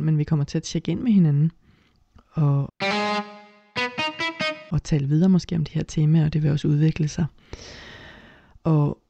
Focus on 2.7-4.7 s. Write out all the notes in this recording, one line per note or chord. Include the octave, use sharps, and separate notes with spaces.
G3
G#3
B3
D#4
E4
D#4